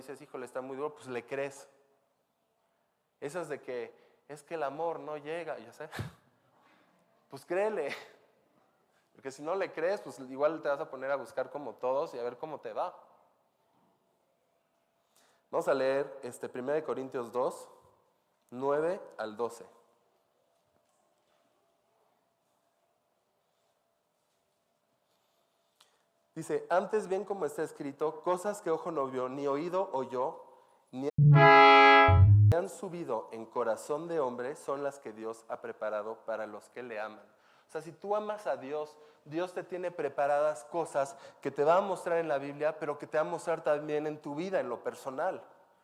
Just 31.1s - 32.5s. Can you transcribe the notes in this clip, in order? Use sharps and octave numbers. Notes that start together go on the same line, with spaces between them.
D3
C#4 E4 G#4
F#2
G2
G#2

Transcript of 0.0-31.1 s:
dices, híjole, está muy duro, pues le crees. Esas de que es que el amor no llega, ya sé. Pues créele. Porque si no le crees, pues igual te vas a poner a buscar como todos y a ver cómo te va. Vamos a leer este 1 Corintios 2, 9 al 12. Dice, antes bien como está escrito, cosas que ojo no vio, ni oído oyó, ni